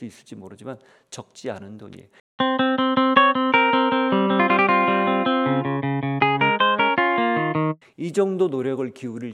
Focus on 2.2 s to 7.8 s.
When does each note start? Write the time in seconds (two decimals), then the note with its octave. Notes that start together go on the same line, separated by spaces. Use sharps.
2.40 C4
2.59 C4
2.78 C4
2.97 C4
3.16 C4 C#5
3.35 C4
3.54 C4 A#4
3.73 C4
3.92 C4
4.12 G3
4.30 C4
4.40 F4
4.50 G3 F4
4.59 G4
4.69 C4 F4
4.88 G3
5.07 C4
5.26 C4
5.46 C#3
5.65 C#3
5.83 C#3
6.03 C#3
6.21 C#3 G#4
6.41 G#3 A#4
6.60 G#3 C5
6.79 C#4 A#4
6.98 C#4 F4
7.18 A#3
7.36 D#3
7.55 D#3